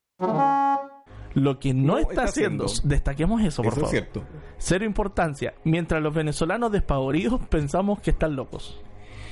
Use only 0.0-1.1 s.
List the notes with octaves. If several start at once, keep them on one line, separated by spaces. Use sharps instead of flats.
F#3
A3
D#3
C#4